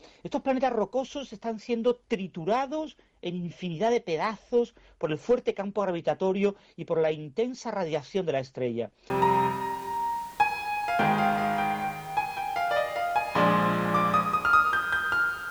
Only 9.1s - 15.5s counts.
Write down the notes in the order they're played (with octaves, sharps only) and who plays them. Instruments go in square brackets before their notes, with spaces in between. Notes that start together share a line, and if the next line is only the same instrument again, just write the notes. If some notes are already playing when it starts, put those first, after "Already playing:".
Already playing: [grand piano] F2 C3 G3 C4
A#5
G#5
F5
G#1 G#2 D#3 G#3 G5
F5
F5
G5
G#5
G5
F5
D5
D#5
F5
G#5
A#1 A#2 F3 G#3 D4 C6
D6
D#6
D#6
F6
D#6
G6
G6
F6